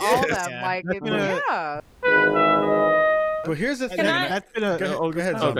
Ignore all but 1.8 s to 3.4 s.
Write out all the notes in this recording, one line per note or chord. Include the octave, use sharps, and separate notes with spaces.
G#1 G#2 E3 G#3 B4
E5
D#5